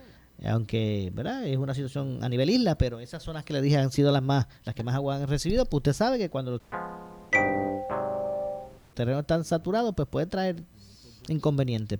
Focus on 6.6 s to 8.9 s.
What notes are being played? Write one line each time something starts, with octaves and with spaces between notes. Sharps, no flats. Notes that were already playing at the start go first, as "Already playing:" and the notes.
F3 G#3 B3
G#1 G2 B2 D#4 C5 G5 B6 D7
G#2 C3 F#3 D5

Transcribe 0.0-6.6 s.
aunque verdad es una situación a nivel isla, pero esas zonas que le dije han sido las más las que más agua han recibido, pues usted sabe que cuando los